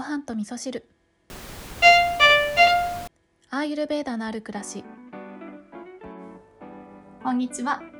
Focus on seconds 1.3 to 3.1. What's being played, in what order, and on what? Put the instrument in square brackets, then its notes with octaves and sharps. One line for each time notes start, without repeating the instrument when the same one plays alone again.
[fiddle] F5
D5
F5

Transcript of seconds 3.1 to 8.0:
アーユルベーダのある暮らし。こんにちは。